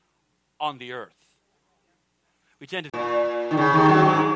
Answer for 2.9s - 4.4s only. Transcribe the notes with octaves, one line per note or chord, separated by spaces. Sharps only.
A#2
D#3
C#3
D#2 D#3
F#2 F#3
G#2 G#3